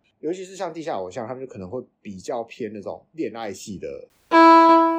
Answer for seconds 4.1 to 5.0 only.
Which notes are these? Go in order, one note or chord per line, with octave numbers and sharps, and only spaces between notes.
E4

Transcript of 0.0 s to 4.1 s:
尤其是像地下偶像，他们就可能会比较偏那种恋爱系的